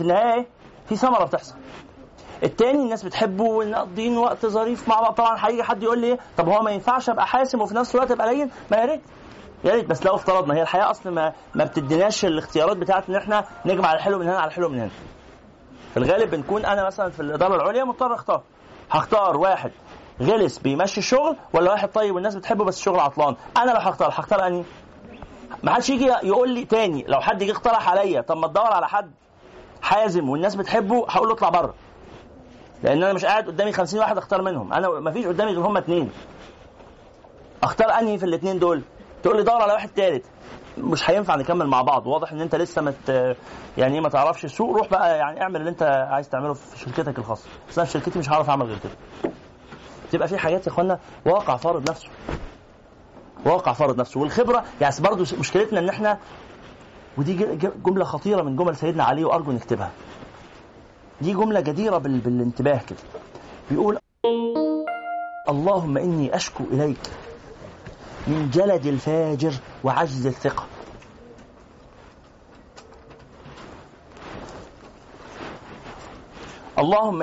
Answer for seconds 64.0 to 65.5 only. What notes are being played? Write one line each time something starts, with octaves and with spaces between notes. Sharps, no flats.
A#3
D#4
F5